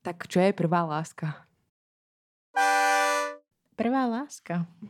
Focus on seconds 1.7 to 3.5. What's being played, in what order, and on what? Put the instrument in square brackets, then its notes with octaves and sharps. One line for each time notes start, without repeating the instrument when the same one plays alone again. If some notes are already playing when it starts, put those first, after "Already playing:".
[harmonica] D4 B4 D5 [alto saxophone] G5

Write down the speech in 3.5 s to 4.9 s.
Prvá láska.